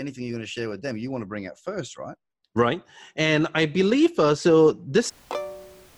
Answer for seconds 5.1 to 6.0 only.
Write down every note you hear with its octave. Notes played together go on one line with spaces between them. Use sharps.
F#3 B4 D5